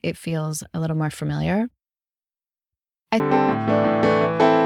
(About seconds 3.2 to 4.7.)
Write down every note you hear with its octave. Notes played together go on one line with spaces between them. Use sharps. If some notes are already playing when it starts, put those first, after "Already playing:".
Already playing: D3 G3 C4 A4
G3 C4 A4
A2
E3 A3 D4
A2
E3 A3 D4
E3
C4 E4 A4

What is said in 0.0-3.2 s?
it feels a little more familiar. I